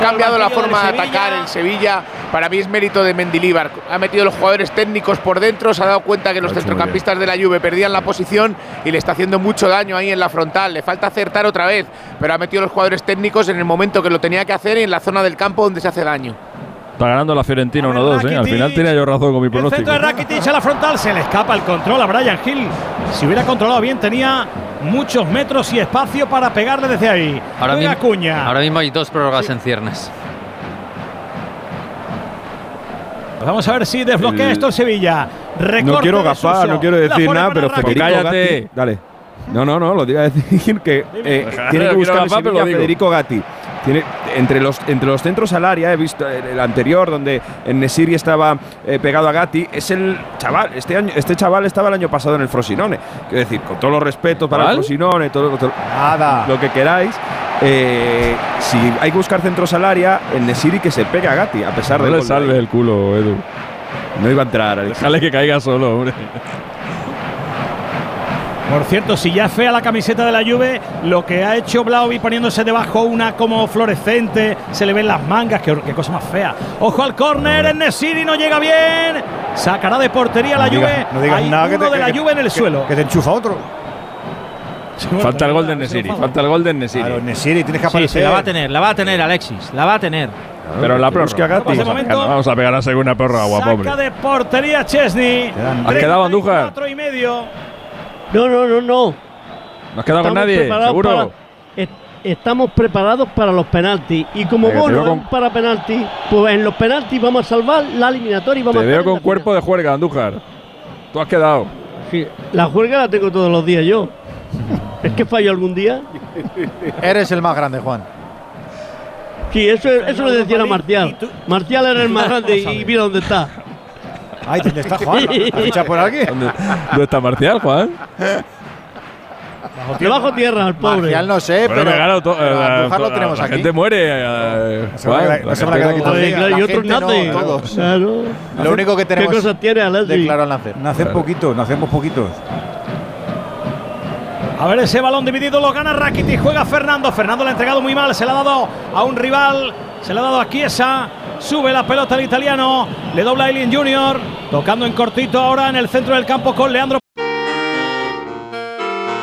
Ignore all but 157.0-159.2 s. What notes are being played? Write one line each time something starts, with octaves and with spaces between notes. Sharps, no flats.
D2 G4 A#4
D#3
C3
D2
A#2
A#3
G3 F4 A4
A#2